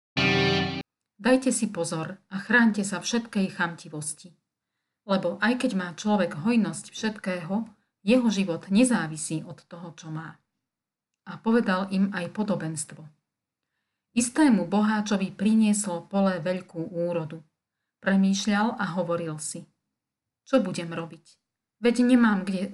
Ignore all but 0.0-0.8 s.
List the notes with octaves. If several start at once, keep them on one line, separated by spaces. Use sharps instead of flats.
F#2 C3 D#3 G3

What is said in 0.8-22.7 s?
Dajte si pozor a chránte sa všetkej chamtivosti. Lebo aj keď má človek hojnosť všetkého, jeho život nezávisí od toho, čo má. A povedal im aj podobenstvo. Istému boháčovi prinieslo pole veľkú úrodu. Premýšľal a hovoril si. Čo budem robiť? Veď nemám kde